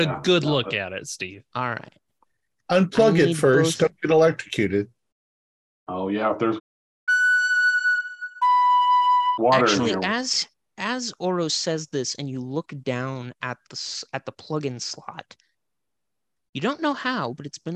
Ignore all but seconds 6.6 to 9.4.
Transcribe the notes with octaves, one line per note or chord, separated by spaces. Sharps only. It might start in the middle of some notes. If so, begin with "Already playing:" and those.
F#6
B5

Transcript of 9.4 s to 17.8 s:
water Actually, in here. as as Oro says this, and you look down at the at the plug-in slot, you don't know how, but it's been